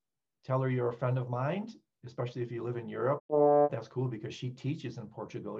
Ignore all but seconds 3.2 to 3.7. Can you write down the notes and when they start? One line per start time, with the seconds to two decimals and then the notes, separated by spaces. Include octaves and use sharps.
3.32 D3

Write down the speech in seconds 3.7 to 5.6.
That's cool because she teaches in Portugal.